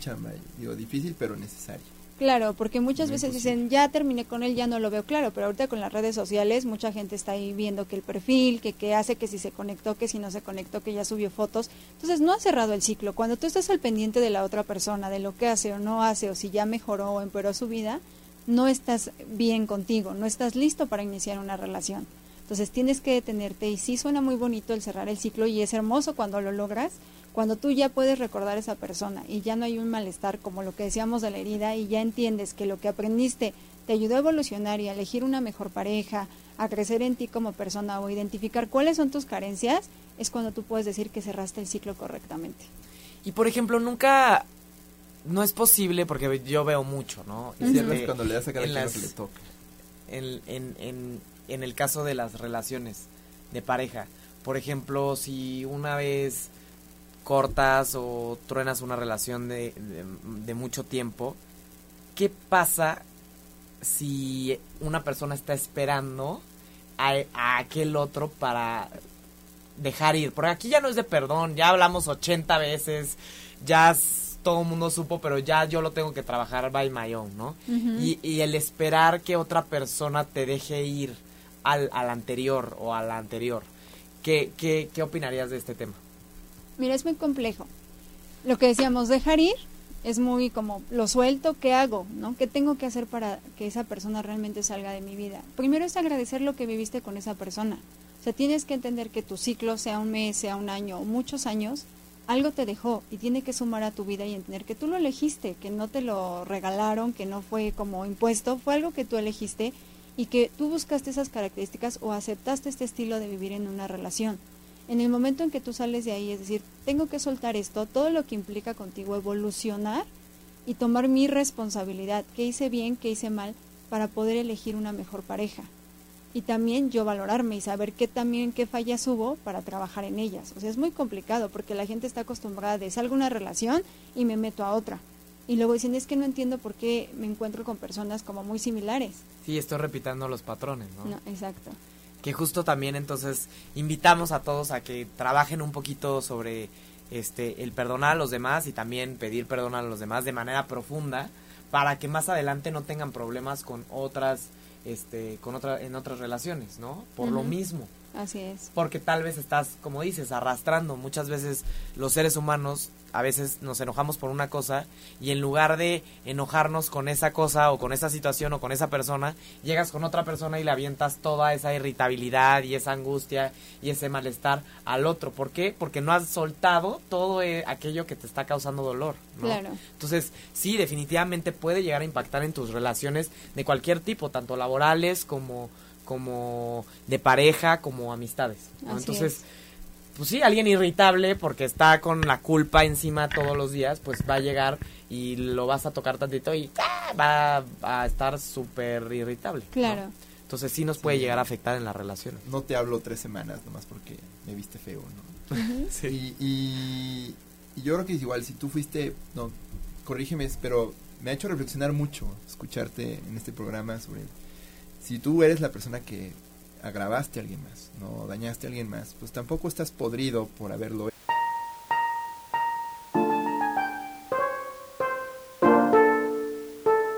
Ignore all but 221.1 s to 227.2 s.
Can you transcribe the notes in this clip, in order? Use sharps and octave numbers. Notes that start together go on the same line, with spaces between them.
A#5
A#5
A#5
A3 D4 F4 A5
A5
A#5
G#5
G5
C5
C#5
C5
A#3 D4 F4 C5
A4
A4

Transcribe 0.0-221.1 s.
chamba, digo, difícil pero necesario. Claro, porque muchas veces posible. dicen, ya terminé con él, ya no lo veo claro, pero ahorita con las redes sociales mucha gente está ahí viendo que el perfil, que qué hace, que si se conectó, que si no se conectó, que ya subió fotos. Entonces no ha cerrado el ciclo. Cuando tú estás al pendiente de la otra persona, de lo que hace o no hace, o si ya mejoró o empeoró su vida, no estás bien contigo, no estás listo para iniciar una relación. Entonces tienes que detenerte y sí suena muy bonito el cerrar el ciclo y es hermoso cuando lo logras, cuando tú ya puedes recordar a esa persona y ya no hay un malestar como lo que decíamos de la herida y ya entiendes que lo que aprendiste te ayudó a evolucionar y a elegir una mejor pareja, a crecer en ti como persona o identificar cuáles son tus carencias, es cuando tú puedes decir que cerraste el ciclo correctamente. Y por ejemplo, nunca no es posible porque yo veo mucho, ¿no? Y cierras Este, cuando le das a cada en las- que le toca. en, en, en, en el caso de las relaciones de pareja. Por ejemplo, si una vez cortas o truenas una relación de, de, de mucho tiempo, ¿qué pasa si una persona está esperando a, a aquel otro para dejar ir? Porque aquí ya no es de perdón, ya hablamos 80 veces, ya todo el mundo supo, pero ya yo lo tengo que trabajar by my own, ¿no? y, y el esperar que otra persona te deje ir al, al anterior o a la anterior. ¿Qué, qué, ¿Qué opinarías de este tema? Mira, es muy complejo. Lo que decíamos, dejar ir es muy como, lo suelto, ¿qué hago? ¿No? ¿Qué tengo que hacer para que esa persona realmente salga de mi vida? Primero es agradecer lo que viviste con esa persona. O sea, tienes que entender que tu ciclo, sea un mes, sea un año o muchos años, algo te dejó y tiene que sumar a tu vida y entender que tú lo elegiste, que no te lo regalaron, que no fue como impuesto, fue algo que tú elegiste y que tú buscaste esas características o aceptaste este estilo de vivir en una relación. En el momento en que tú sales de ahí, es decir, tengo que soltar esto, todo lo que implica contigo evolucionar y tomar mi responsabilidad, qué hice bien, qué hice mal, para poder elegir una mejor pareja. Y también yo valorarme y saber qué también, qué fallas hubo para trabajar en ellas. O sea, es muy complicado porque la gente está acostumbrada de salgo una relación y me meto a otra. Y luego dicen, es que no entiendo por qué me encuentro con personas como muy similares. Sí, estoy repitiendo los patrones, ¿no? No, exacto. Que justo también entonces invitamos a todos a que trabajen un poquito sobre este el perdonar a los demás y también pedir perdón a los demás de manera profunda para que más adelante no tengan problemas con otras este con otra en otras relaciones, ¿no? Por lo mismo. Así es. Porque tal vez estás, como dices, arrastrando. Muchas veces los seres humanos a veces nos enojamos por una cosa y en lugar de enojarnos con esa cosa o con esa situación o con esa persona, llegas con otra persona y le avientas toda esa irritabilidad y esa angustia y ese malestar al otro. ¿Por qué? Porque no has soltado todo eh, aquello que te está causando dolor. ¿no? Claro. Entonces, sí, definitivamente puede llegar a impactar en tus relaciones de cualquier tipo, tanto laborales como como de pareja, como amistades. ¿no? Así Entonces, es. pues sí, alguien irritable porque está con la culpa encima todos los días, pues va a llegar y lo vas a tocar tantito y ¡ah! va a estar súper irritable. ¿no? Claro. Entonces sí nos puede llegar a afectar en las relaciones. No te hablo tres semanas nomás porque me viste feo, ¿no? Y, y, y yo creo que es igual, si tú fuiste, no, corrígeme, pero me ha hecho reflexionar mucho escucharte en este programa sobre si tú eres la persona que agravaste a alguien más, no dañaste a alguien más, pues tampoco estás podrido por haberlo